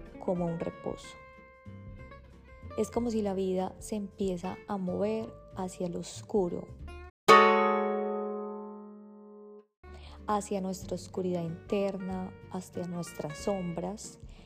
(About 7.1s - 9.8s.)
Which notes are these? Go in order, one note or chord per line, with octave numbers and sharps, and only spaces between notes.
G#3 F#4 G#4 A4 C#5